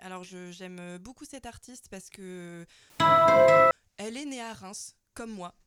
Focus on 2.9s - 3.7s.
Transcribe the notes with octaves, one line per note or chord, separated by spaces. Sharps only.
E4
C5
E5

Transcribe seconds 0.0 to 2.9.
Alors j'aime beaucoup cette artiste parce que